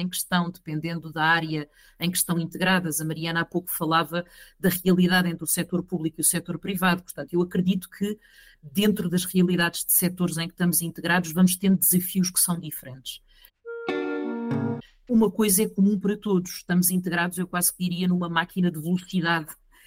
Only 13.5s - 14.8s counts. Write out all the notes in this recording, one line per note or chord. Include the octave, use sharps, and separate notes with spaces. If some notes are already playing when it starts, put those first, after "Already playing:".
A#4
D4 F#4
A#3
A2 C#3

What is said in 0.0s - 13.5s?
em questão, dependendo da área em que estão integradas. A Mariana há pouco falava da realidade entre o setor público e o setor privado. Portanto, eu acredito que dentro das realidades de setores em que estamos integrados, vamos tendo desafios que são diferentes.